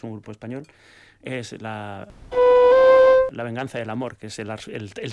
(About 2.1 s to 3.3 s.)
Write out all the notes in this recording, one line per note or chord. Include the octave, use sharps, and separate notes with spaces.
B4
C5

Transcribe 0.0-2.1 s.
un grupo español. Es la,